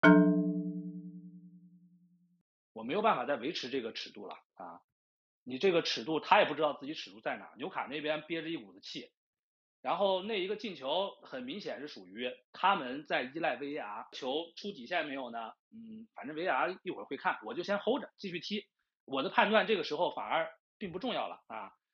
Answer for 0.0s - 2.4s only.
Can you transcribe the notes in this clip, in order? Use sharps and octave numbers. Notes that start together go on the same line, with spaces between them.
F3 F#3 D4 A4 A#5 G6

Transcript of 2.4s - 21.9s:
我没有办法再维持这个尺度了啊！你这个尺度，他也不知道自己尺度在哪。纽卡那边憋着一股子气，然后那一个进球很明显是属于他们在依赖 VAR，球出底线没有呢？嗯，反正 VAR 一会儿会看，我就先 hold 着继续踢。我的判断这个时候反而并不重要了啊！